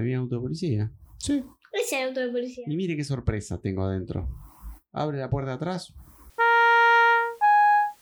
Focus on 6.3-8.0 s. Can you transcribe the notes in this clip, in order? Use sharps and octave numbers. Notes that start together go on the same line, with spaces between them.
A#4
G#5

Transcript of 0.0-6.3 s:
de mi auto de policía. Sí. Es el auto de policía. Y mire qué sorpresa tengo adentro. Abre la puerta de atrás.